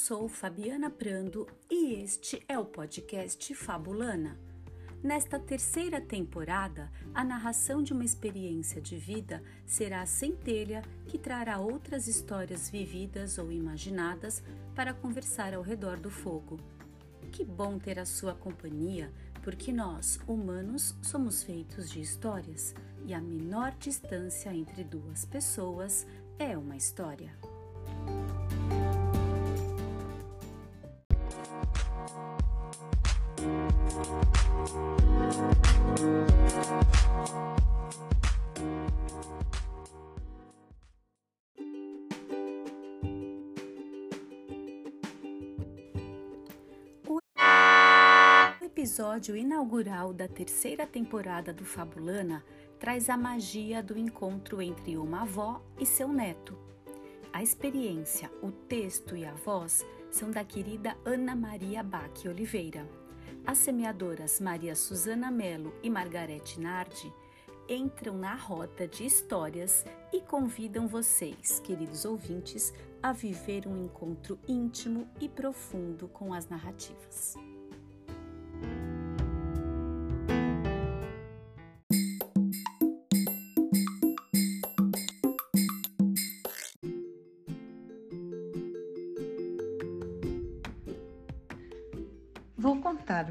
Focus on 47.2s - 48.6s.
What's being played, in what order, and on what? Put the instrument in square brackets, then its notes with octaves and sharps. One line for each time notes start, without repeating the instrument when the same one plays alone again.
[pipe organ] F#2 D4 B5 C#6